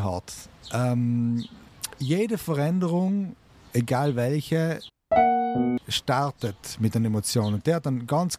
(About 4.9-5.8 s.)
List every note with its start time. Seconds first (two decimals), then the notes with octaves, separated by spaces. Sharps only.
5.11 E5
5.16 A#3 F#5
5.55 B2